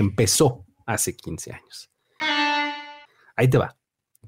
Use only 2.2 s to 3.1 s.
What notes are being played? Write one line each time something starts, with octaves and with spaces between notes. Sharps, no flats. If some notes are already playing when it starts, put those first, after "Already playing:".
D#4
D4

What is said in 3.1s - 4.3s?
Ahí te va.